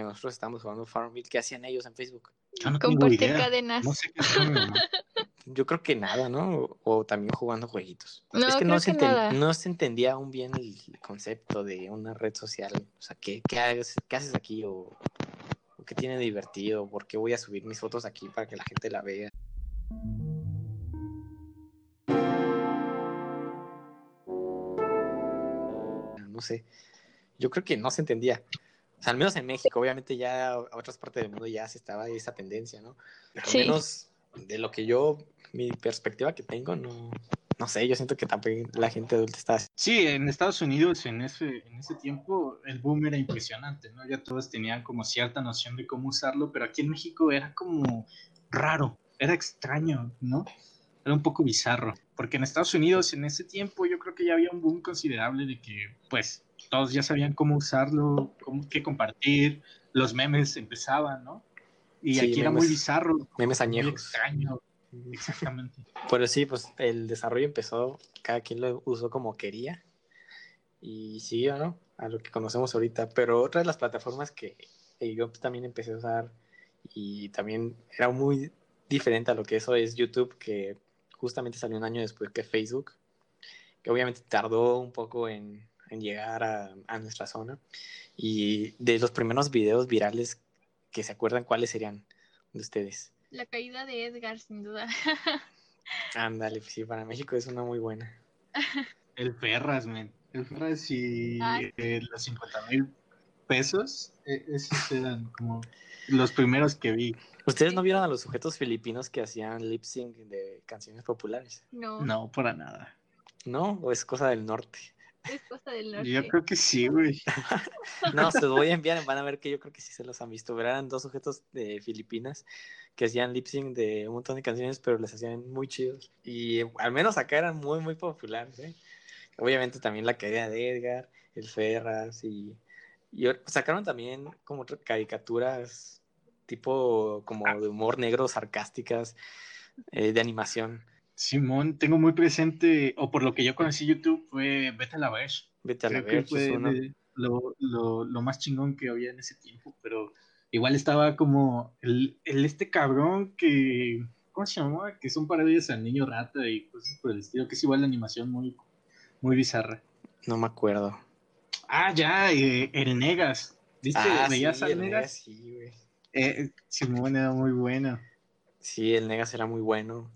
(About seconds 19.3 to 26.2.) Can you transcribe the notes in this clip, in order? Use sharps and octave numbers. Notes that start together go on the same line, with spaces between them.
D1
A#1
G1
A3
A2
D#3
G2
A2
E2
D#4
D3 F3 A#3 C4 F4
D#1 F#2 F#4
C3 E4 A4
G#1 A2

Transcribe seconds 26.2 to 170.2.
No sé. Yo creo que no se entendía. O sea, al menos en México, obviamente ya a otras partes del mundo ya se estaba esa tendencia, ¿no? Pero al Sí. menos de lo que yo, mi perspectiva que tengo, no, no sé, yo siento que también la gente adulta está Sí, en Estados Unidos en ese, en ese tiempo el boom era impresionante, ¿no? Ya todos tenían como cierta noción de cómo usarlo, pero aquí en México era como raro, era extraño, ¿no? Era un poco bizarro, porque en Estados Unidos en ese tiempo yo creo que ya había un boom considerable de que, pues, todos ya sabían cómo usarlo, cómo qué compartir, los memes empezaban, ¿no? Y Sí, aquí era muy bizarro, memes muy añejos. extraño, exactamente. Pero sí, pues el desarrollo empezó, cada quien lo usó como quería y siguió, ¿no? A lo que conocemos ahorita. Pero otra de las plataformas que yo también empecé a usar y también era muy diferente a lo que eso es YouTube, que justamente salió un año después que Facebook, que obviamente tardó un poco en, en llegar a, a nuestra zona. Y de los primeros videos virales que se acuerdan, ¿cuáles serían de ustedes? La caída de Edgar, sin duda. Ándale, sí, para México es una muy buena. El Ferras, men. El Ferras y eh, los 50 mil pesos, eh, esos eran como los primeros que vi. ¿Ustedes no vieron a los sujetos filipinos que hacían lip sync de canciones populares? No, No, para nada. ¿No? ¿O es cosa del norte? Es cosa del norte. Yo creo que sí, güey. No, se los voy a enviar, van a ver que yo creo que sí se los han visto. Pero eran dos sujetos de Filipinas que hacían lip sync de un montón de canciones, pero les hacían muy chidos. Y eh, al menos acá eran muy, muy populares, ¿eh? Obviamente también la caída de Edgar, el Ferras y, sacaron también como caricaturas tipo como de humor negro, sarcásticas, eh, de animación. Simón, tengo muy presente, o por lo que yo conocí YouTube, fue Vete a la Verge. Vete a la Creo que fue de lo, lo, lo más chingón que había en ese tiempo, pero igual estaba como el, el este cabrón que, ¿cómo se llamaba? Que son parodias al niño rata y cosas por el estilo, que es igual la animación muy, muy bizarra. No me acuerdo. Ah, ya, eh, el Negas. ¿Viste? Ah, ¿Veías sí, al el Negas? Negas, sí, güey. Eh, Simón era muy bueno. Sí, el Negas era muy bueno.